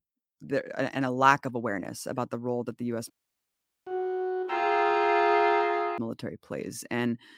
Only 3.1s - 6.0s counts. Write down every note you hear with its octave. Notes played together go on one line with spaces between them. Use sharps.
F#4
F4 G#4 G5 A#5 E6